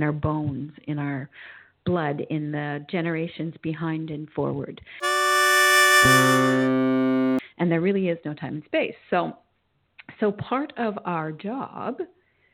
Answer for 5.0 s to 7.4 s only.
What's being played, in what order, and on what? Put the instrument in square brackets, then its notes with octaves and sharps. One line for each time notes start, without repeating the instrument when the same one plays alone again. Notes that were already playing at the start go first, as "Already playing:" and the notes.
[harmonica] F#4 D5
[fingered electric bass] C3